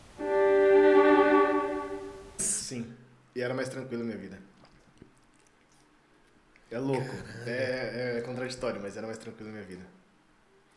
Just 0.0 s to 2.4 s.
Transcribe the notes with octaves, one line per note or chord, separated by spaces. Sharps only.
D4 G4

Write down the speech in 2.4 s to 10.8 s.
Sim. E era mais tranquilo a minha vida. É louco. É, é contraditório, mas era mais tranquilo a minha vida.